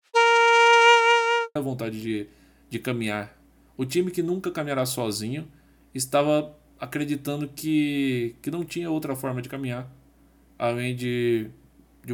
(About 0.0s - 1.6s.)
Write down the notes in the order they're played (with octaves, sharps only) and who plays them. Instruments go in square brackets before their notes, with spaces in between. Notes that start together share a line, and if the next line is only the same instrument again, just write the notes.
[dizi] A#4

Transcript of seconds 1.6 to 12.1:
a vontade de, de caminhar. O time que nunca caminhará sozinho estava acreditando que, que não tinha outra forma de caminhar além de de